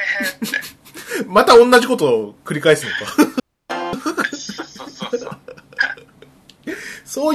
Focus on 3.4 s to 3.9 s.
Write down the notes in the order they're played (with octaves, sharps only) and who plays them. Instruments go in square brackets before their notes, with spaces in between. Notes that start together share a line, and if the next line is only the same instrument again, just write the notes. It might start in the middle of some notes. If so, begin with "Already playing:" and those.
[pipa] F3 C4 F4